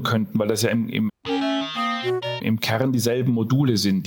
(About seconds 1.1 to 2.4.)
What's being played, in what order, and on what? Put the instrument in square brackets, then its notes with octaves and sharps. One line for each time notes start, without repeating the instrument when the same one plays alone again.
[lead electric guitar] D#3 G4 [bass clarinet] C#4 [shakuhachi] A#4
[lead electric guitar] A3 [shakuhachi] E5
[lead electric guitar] D#3
[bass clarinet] A#3 [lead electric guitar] C4 [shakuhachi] D#6
[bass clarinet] B2 [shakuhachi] F#4
[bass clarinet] B2 [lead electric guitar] A#4 [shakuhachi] D5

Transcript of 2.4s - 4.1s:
im Kern dieselben Module sind,